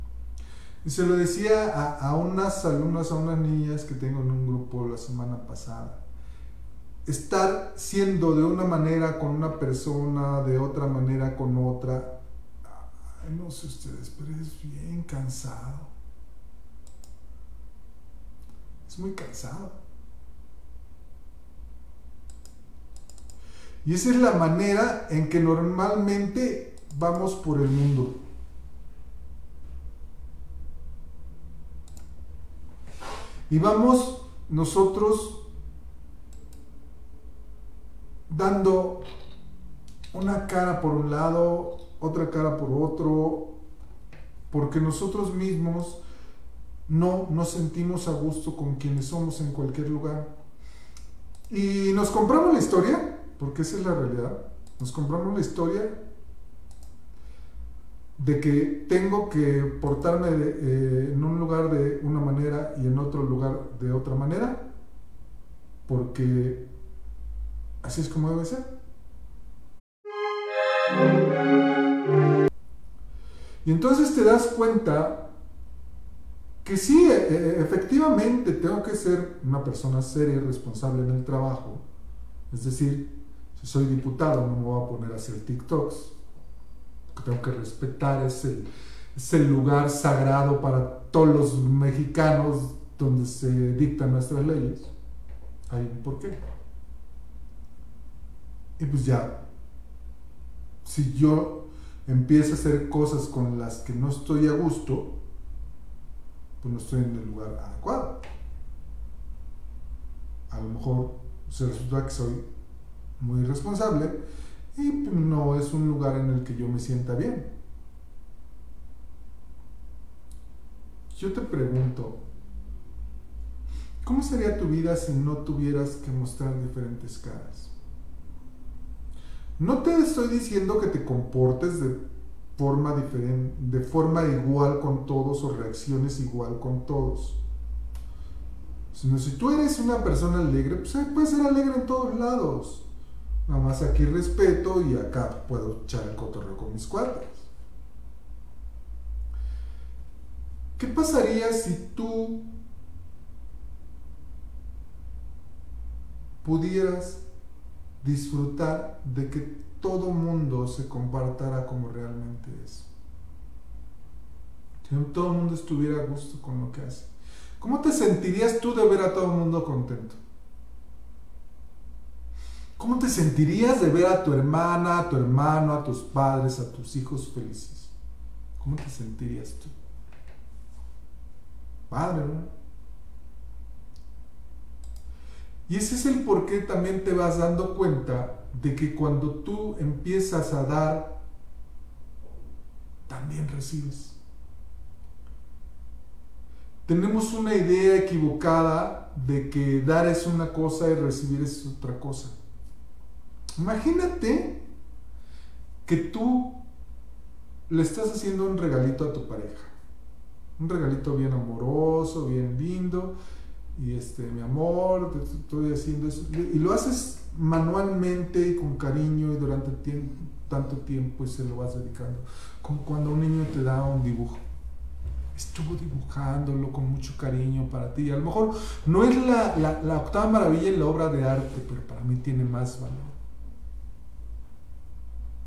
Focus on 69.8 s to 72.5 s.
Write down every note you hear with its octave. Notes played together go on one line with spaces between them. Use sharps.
G#4 C6
C5 D#5 G#5 E6 A6
D#3 F#3 C4 G4 C5
C#4 G#4 F#5
D3 F4 G4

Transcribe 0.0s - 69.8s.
Y se lo decía a, a unas alumnas, a unas niñas que tengo en un grupo la semana pasada. Estar siendo de una manera con una persona, de otra manera con otra, no sé ustedes, pero es bien cansado. Es muy cansado. Y esa es la manera en que normalmente vamos por el mundo. Y vamos nosotros dando una cara por un lado, otra cara por otro, porque nosotros mismos no nos sentimos a gusto con quienes somos en cualquier lugar. Y nos compramos la historia, porque esa es la realidad, nos compramos la historia de que tengo que portarme eh, en un lugar de una manera y en otro lugar de otra manera, porque así es como debe ser.